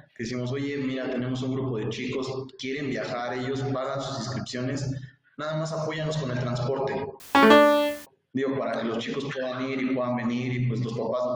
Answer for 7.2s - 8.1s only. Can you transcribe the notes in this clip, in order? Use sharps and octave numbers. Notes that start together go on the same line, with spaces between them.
C#4
A3
D4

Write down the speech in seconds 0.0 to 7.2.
que decimos, oye, mira, tenemos un grupo de chicos, quieren viajar, ellos pagan sus inscripciones, nada más apóyanos con el transporte.